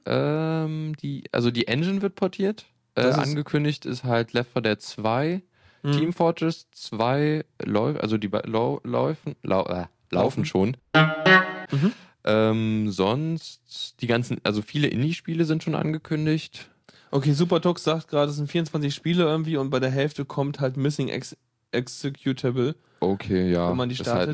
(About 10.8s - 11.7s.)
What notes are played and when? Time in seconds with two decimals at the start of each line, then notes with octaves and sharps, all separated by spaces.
10.94 D#3
11.26 F#3